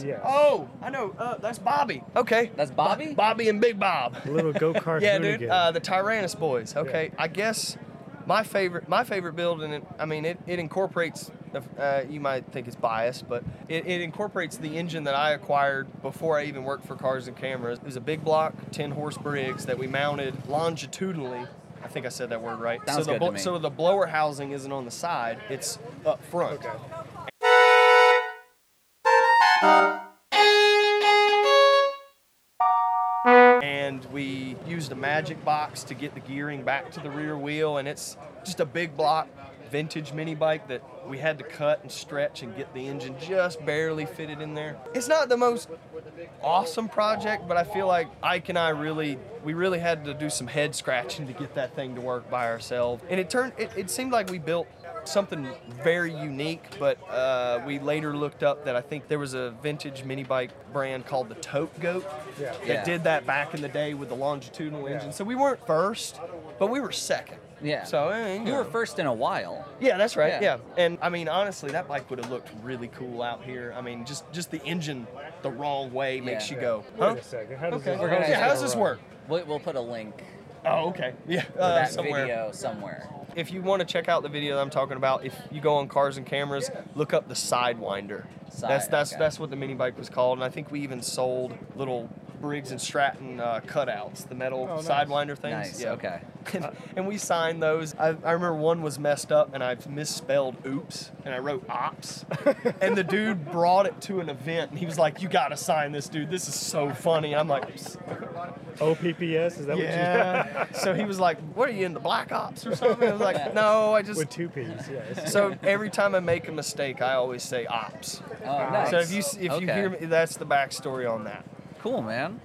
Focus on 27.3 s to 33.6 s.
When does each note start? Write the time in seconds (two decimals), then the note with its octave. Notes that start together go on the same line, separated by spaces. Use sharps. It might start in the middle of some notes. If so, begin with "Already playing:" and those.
27.43 A4 B4 F#5 A#5
29.05 A#4 C5 A5
29.23 A#5
29.41 F#5 G#5 A5 C6
29.62 G3 D#4 F5 F#5
30.32 G#4
31.01 G#4
31.44 C#5
32.60 F#5 A#5 D6
33.26 B3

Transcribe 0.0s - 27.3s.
Yes. Oh, I know. Uh, that's Bobby. Okay. That's Bobby? Bo- Bobby and Big Bob. little go kart. yeah, dude. Uh, the Tyrannus boys. Okay, Yeah. I guess my favorite my favorite build, and I mean it, it incorporates. Uh, you might think it's biased, but it, it incorporates the engine that I acquired before I even worked for Cars and Cameras. It was a big block, 10 horse Briggs that we mounted longitudinally. I think I said that word right. Sounds so the good to me. so the blower housing isn't on the side; it's up front Okay.